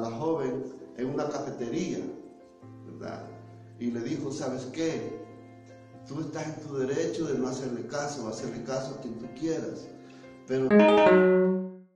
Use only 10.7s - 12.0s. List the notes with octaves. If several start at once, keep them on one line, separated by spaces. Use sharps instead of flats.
G#3
D#4
G#4
D#4
F#3